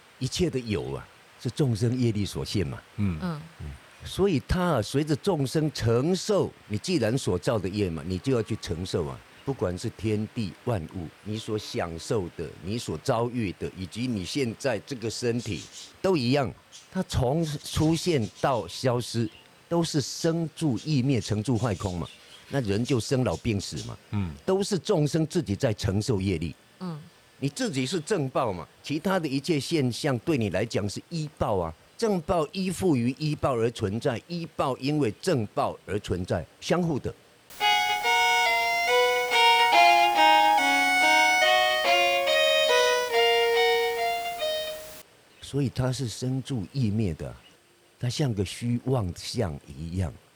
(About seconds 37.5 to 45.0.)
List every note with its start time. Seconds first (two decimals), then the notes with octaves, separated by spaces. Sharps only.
37.60 G#4 F#5
38.03 A#4 F#5
38.45 F5
38.87 B4 F#5
39.30 A#4 F#5
39.72 F4 G#5
40.15 D#4 G#5
40.57 C#4 F#5
41.00 D#4
41.41 F#4 D#5
41.84 F4 C#5
42.27 D#5
42.69 B4
43.12 A#4 F5
43.54 F#5
43.96 F5
44.38 D#5